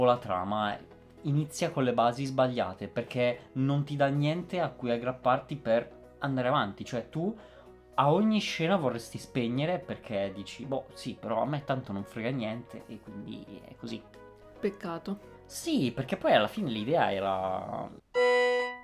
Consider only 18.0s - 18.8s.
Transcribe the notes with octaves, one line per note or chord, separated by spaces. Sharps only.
B3 B4 B5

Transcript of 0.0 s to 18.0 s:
la trama inizia con le basi sbagliate perché non ti dà niente a cui aggrapparti per andare avanti. Cioè, tu a ogni scena vorresti spegnere perché dici, boh, sì, però a me tanto non frega niente e quindi è così. Peccato. Sì, perché poi alla fine l'idea era,